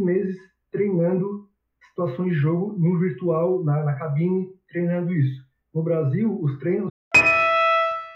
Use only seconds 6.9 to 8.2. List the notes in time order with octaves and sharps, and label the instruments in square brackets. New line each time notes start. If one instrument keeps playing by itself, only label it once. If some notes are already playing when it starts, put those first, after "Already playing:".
[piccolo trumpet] E5 [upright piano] D#7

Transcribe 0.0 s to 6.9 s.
meses treinando situações de jogo no virtual, na, na cabine, treinando isso. No Brasil, os treinos,